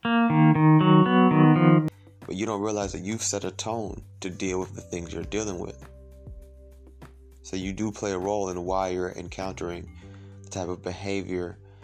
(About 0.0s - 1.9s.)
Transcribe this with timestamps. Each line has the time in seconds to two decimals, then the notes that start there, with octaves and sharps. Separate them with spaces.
0.05 A#3
0.30 D#3
0.55 D#3
0.81 F#3
1.06 B3
1.31 D#3
1.56 F3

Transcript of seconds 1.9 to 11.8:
But you don't realize that you've set a tone to deal with the things you're dealing with. So you do play a role in why you're encountering the type of behavior